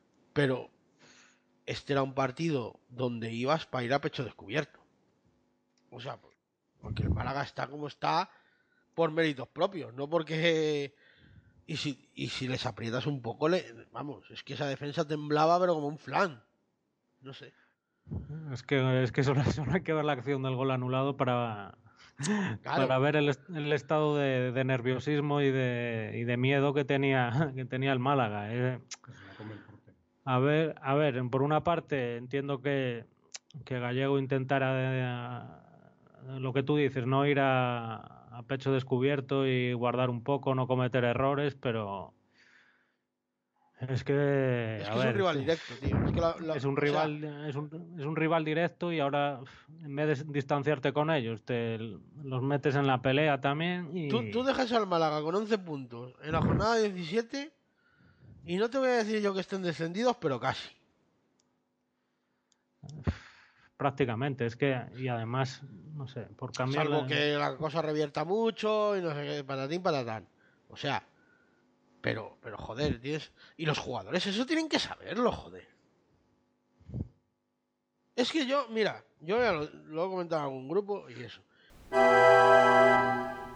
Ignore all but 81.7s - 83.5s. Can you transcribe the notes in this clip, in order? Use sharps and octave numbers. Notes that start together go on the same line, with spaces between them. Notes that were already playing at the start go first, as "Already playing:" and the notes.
B2 G4 E5 G#5 B5 G6